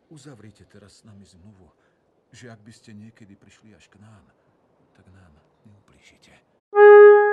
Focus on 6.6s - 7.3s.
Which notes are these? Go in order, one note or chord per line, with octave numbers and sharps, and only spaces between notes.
G#4